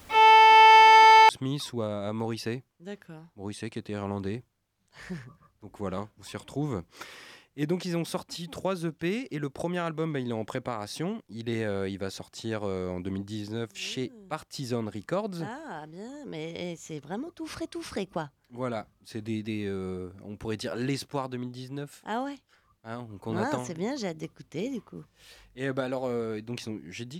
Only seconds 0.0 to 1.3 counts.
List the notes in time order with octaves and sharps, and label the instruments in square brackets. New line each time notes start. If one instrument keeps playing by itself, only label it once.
[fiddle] A4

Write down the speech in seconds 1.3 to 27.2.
Smith ou à, à Morrissey. D'accord. Morrissey qui était irlandais. donc voilà, on s'y retrouve. Et donc ils ont sorti trois EP et le premier album bah, il est en préparation. Il, est, euh, il va sortir euh, en 2019 chez Mmh. Partisan Records. Ah bien, mais c'est vraiment tout frais, tout frais quoi. Voilà, c'est des, des, euh, on pourrait dire l'espoir 2019. Ah ouais. hein, Ah, attend. c'est bien, j'ai hâte d'écouter du coup. Et bah alors donc j'ai dit